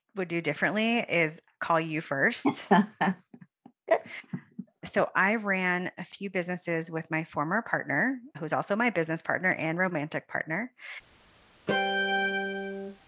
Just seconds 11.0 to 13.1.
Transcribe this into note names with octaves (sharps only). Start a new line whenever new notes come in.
G3 B4 C5 G5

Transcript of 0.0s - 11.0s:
would do differently is call you first. so I ran a few businesses with my former partner, who's also my business partner and romantic partner.